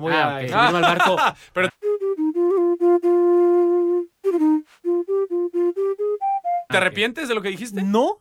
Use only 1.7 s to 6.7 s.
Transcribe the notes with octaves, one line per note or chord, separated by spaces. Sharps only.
G#4
G4
D#4
F4
G4
F4
F4
F4
G4
F4
D#4
F4
G4
F4
F4
G4
G#4
G5
F5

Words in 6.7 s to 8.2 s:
te Ah, arrepientes de lo que dijiste? No,